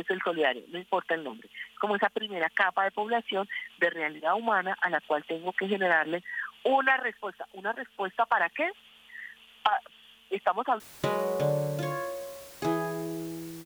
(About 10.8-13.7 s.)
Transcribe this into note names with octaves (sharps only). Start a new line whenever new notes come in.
F#3 G#3 A#4 B4
D3
F4 C#5
E3 G#4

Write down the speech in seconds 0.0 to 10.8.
es el solidario, no importa el nombre. Como esa primera capa de población de realidad humana a la cual tengo que generarle una respuesta. ¿Una respuesta para qué? estamos